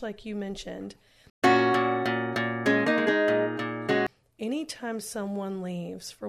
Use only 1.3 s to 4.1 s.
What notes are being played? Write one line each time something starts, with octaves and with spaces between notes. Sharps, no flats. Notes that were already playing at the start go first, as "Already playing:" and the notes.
A#2 C#4 F#4
A#2
A#2
A#2
G#3 C#4
A#3 D#4
G#3
D#4 G#4
A#2
A#2
G#3 C#4 F#4